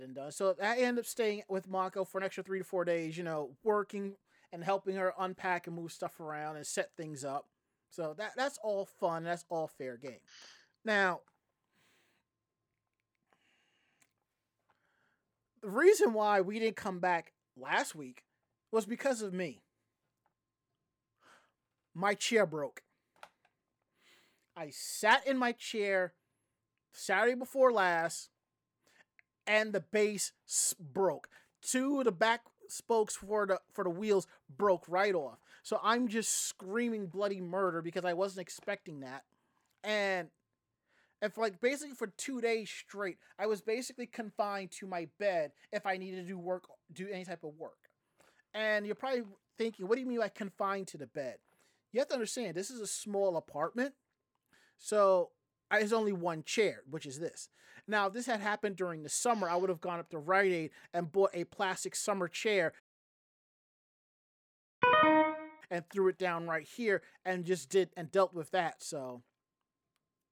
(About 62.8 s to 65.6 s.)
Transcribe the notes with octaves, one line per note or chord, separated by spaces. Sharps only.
B4
D#5
D#4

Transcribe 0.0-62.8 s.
and done. So I end up staying with Mako for an extra three to four days, you know, working and helping her unpack and move stuff around and set things up. So that that's all fun. That's all fair game. Now, the reason why we didn't come back last week was because of me. My chair broke. I sat in my chair Saturday before last, and the base broke. Two of the back spokes for the for the wheels broke right off. So I'm just screaming bloody murder because I wasn't expecting that. And and for like basically for two days straight, I was basically confined to my bed if I needed to do work, do any type of work. And you're probably thinking, what do you mean by confined to the bed? You have to understand, this is a small apartment. So there's only one chair, which is this. Now, if this had happened during the summer, I would have gone up to Rite Aid and bought a plastic summer chair